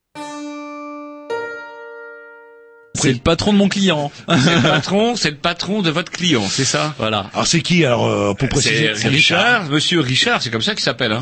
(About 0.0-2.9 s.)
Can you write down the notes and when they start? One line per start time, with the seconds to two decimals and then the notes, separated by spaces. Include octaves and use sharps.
0.15 D4
1.30 A#4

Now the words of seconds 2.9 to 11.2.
c'est le patron de mon client. C'est le patron, c'est le patron de votre client, c'est ça? Voilà. Alors, c'est qui, alors, euh, pour préciser? C'est Richard, monsieur Richard, c'est comme ça qu'il s'appelle, hein.